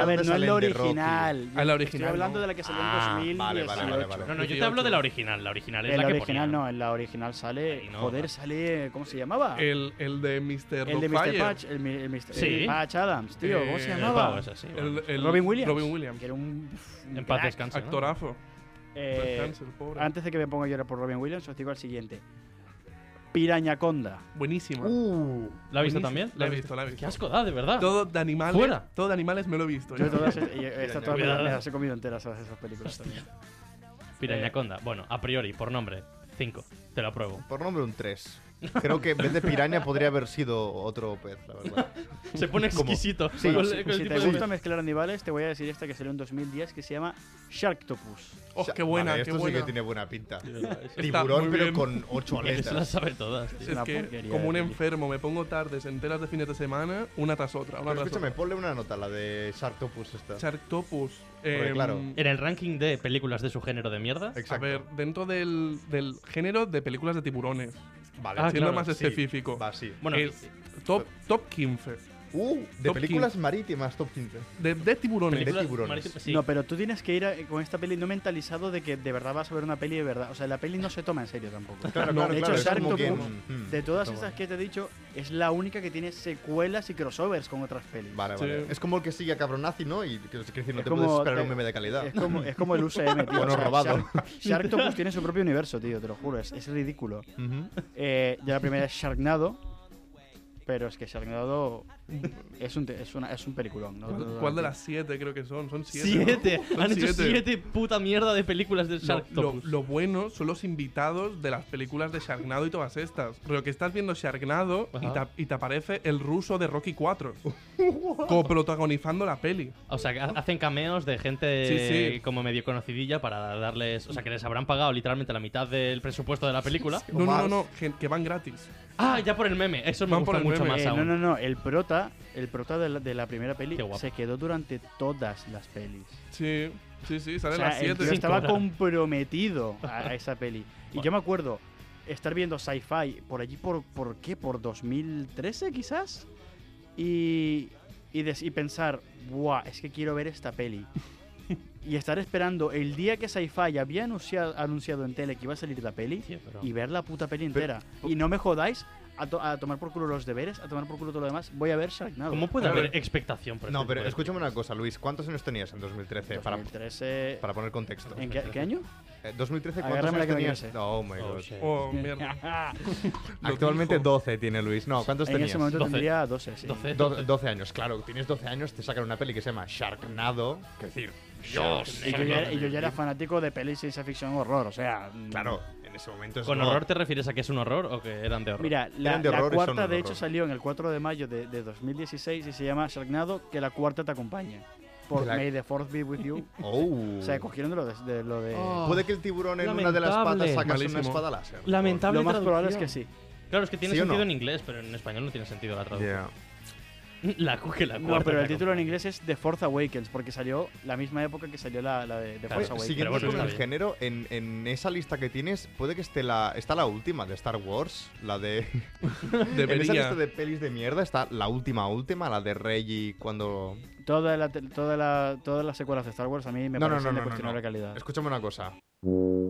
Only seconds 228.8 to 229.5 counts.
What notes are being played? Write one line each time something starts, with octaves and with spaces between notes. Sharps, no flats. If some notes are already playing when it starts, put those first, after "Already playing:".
F#2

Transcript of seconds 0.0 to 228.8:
A ver, no es la salen original. Ah, la original, Estoy hablando no. de la que salió Ah, en 2018. vale, vale, vale, vale. No, no, yo te hablo de la original. La original es En la, la que original ponían. no, en la original sale. No, joder, sale. ¿Cómo se llamaba? El, el de Mr. El de Mr. Patch, el, el Mr. Sí. Patch Adams, tío, ¿cómo se Eh, llamaba? El- Robin Williams. Robin Williams. Que era un. En paz descanse. ¿no? Eh, pobre. antes de que me ponga a llorar por Robin Williams, os digo el siguiente: Pirañaconda. Buenísima. Uh, ¿La has visto también? La he visto, la he visto. Qué asco da, de verdad. Todo de animales. Fuera. Todo de animales me lo he visto. Yo todas, yo esta todas me, las he comido enteras todas esas películas también. Pirañaconda. Bueno, a priori, por nombre, 5. Te lo apruebo. por nombre un 3. Creo que en vez de piraña podría haber sido otro pez, la verdad. Se pone exquisito. Sí, con- si con el si te gusta mezclar animales, te voy a decir esta que salió en 2010 que se llama Sharktopus. Oh, qué buena, Vale, qué esto buena. sí que tiene buena pinta. Tiburón, pero bien. con 8 Porque se las aletas. sabe todas, tío. Es una que, porquería como un enfermo, me pongo tardes enteras de fines de semana, una tras otra. Una Pero tras escúchame, otra. ponle una nota, la de Sharktopus esta. Sharktopus. Porque, em, claro, En el ranking de películas de su género de mierda. A Exacto. ver, dentro del, del género de películas de tiburones, Vale, Ah, siendo claro, más sí. específico, Va, sí. Bueno, es top, top 15 Uh, de Top películas 15. marítimas, top 15. de, de tiburones. Sí. No, pero tú tienes que ir a- con esta peli no mentalizado de que de verdad vas a ver una peli de verdad. O sea, la peli no se toma en serio tampoco. Claro, No, claro, de hecho, claro. Sharktopus, que- mm, De todas esas que te he dicho, es la única que tiene secuelas y crossovers con otras pelis. Vale, Sí. vale. Es como el que sigue a Cabronazi, ¿no? Y que es decir, no Es te como puedes esperar te- un meme de calidad. Es como, es como el UCM, tío. Bueno, O sea, robado. Shark- Sharktopus tiene su propio universo, tío, te lo juro. Es, es ridículo. Eh, ya la primera es Sharknado. Pero es que Sharknado es un, es una, es un peliculón. ¿no? ¿Cuál, cuál de las siete creo que son? Son siete. Siete. ¿no? Son Han hecho siete. puta mierda de películas de Sharktopus. lo, lo bueno son los invitados de las películas de Sharknado y todas estas. Pero que estás viendo Sharknado y te, y te aparece el ruso de Rocky 4. coprotagonizando la peli. O sea, que hacen cameos de gente Sí, sí. como medio conocidilla para darles. O sea, que les habrán pagado literalmente la mitad del presupuesto de la película. No, no, no, no, que van gratis. Ah, ya por el meme. Eso me Van gusta por el mucho meme. más Eh, aún. no, no, no. El prota, el prota de la, de la primera peli Qué guapo. se quedó durante todas las pelis. Sí, sí, sí, sale O a sea, las el 7. tío estaba Claro. comprometido a, a esa peli. Y yo me acuerdo estar viendo sci-fi por allí, por, ¿por qué? ¿Por 2013 quizás? Y, y, des- y pensar, ¡buah! Es que quiero ver esta peli. y estar esperando el día que Sci-Fi había anunciado, anunciado en tele que iba a salir la peli Sí, pero- y ver la puta peli entera. y no me jodáis a, to- a tomar por culo los deberes, a tomar por culo todo lo demás. Voy a ver Sharknado. ¿Cómo puede haber expectación por No, este pero tipo de escúchame una cosa, Luis. ¿Cuántos años tenías en 2013? Para, 2013... para poner contexto. ¿En qué, qué año? Eh, 2013, ¿cuántos Agárrame la años que tenías? crece. Oh my Oh, god. shit. Oh, mierda. Actualmente dijo. 12 tiene Luis. No, ¿cuántos en tenías? ese momento 12. tendría 12, sí. 12. Do- 12 años, claro. Tienes 12 años, te sacan una peli que se llama Sharknado. Que decir, Dios. Y yo, ya, era- y yo ya era fanático de pelis ciencia ficción horror, o sea. mm, Claro, en ese momento es ¿Con horror. horror te refieres a que es un horror o que eran de horror? Mira, la, de la horror son cuarta de de hecho horror. salió en el 4 de mayo de, de 2016 y se llama Sharknado, que la cuarta te acompaña. Por la- May the Fourth be with you. Oh. o sea, cogieron de lo de. de lo de- Oh. Puede que el tiburón en una de las Lamentable. patas sacase una espada láser. Lamentable lo más probable es traducción. que sí. Claro, es que tiene ¿Sí sentido no? en inglés, pero en español no tiene sentido la traducción. Yeah. La que la No, cuarta pero el título en inglés es The Fourth Awakens, porque salió la misma época que salió la, la de The Force Awakens. Siguiendo bueno, con el bien. género, en, en esa lista que tienes, puede que esté la. Está la última de Star Wars. La de. en esa lista de pelis de mierda está la última, última, la de Rey y cuando. Toda la, toda la, todas las secuelas de Star Wars a mí me no, no, parecen no, de no, no, cuestionable no. calidad. Escúchame una cosa.